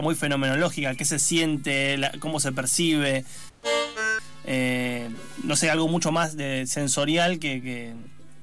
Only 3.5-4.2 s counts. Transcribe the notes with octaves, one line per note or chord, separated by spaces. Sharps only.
A#3 D4
A3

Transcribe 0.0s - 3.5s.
muy fenomenológica, qué se siente, la- cómo se percibe,